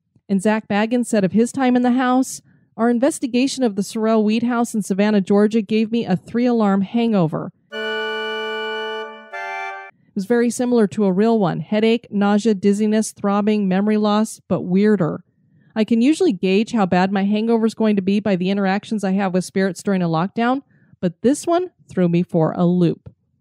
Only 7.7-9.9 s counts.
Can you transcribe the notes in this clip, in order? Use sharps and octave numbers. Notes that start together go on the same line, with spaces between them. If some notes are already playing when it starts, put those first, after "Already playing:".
A3 D5 F#6
G4 D5 F5 A5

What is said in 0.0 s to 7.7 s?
And Zak Bagans said of his time in the house, Our investigation of the Sorrel Weed House in Savannah, Georgia gave me a three alarm hangover.